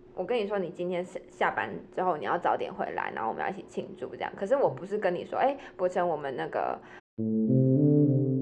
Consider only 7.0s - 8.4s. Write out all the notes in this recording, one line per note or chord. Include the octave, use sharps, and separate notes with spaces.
A2
C3
D3
C3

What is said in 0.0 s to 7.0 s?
我跟你说，你今天下下班之后你要早点回来，然后我们要一起庆祝这样。可是我不是跟你说，哎，柏成，我们那个